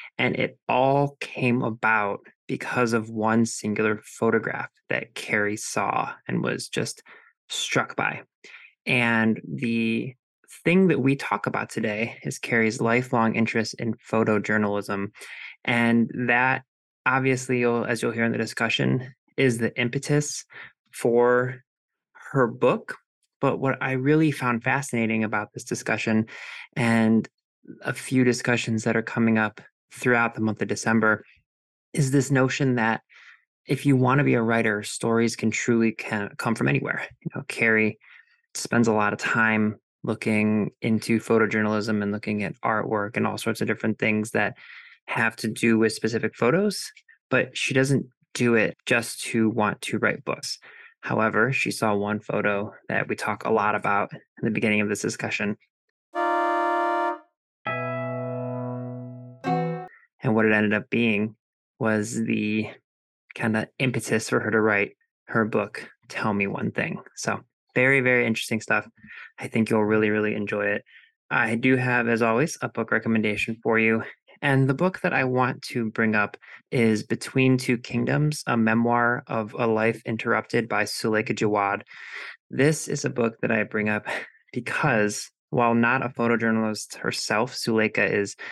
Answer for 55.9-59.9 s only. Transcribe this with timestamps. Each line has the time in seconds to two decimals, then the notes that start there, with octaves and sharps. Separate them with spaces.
56.15 D#4 F4 D5
57.67 B2 E5 G#5
59.44 E3 C4 F#4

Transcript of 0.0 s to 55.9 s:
And it all came about because of one singular photograph that Kerri saw and was just struck by. And the thing that we talk about today is Kerri's lifelong interest in photojournalism. And that obviously you'll as you'll hear in the discussion is the impetus for her book. But what i really found fascinating about this discussion and a few discussions that are coming up throughout the month of december is this notion that if you want to be a writer stories can truly can come from anywhere. You know Kerri spends a lot of time looking into photojournalism and looking at artwork and all sorts of different things that have to do with specific photos, but she doesn't do it just to want to write books. However, she saw one photo that we talk a lot about in the beginning of this discussion.